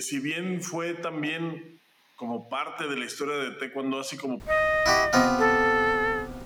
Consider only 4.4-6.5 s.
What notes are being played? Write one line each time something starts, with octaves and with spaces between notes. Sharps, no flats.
D#5
E4 F#4 G4
C3 B3 F4
A4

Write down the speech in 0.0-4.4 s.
si bien fue también como parte de la historia de Taekwondo, así como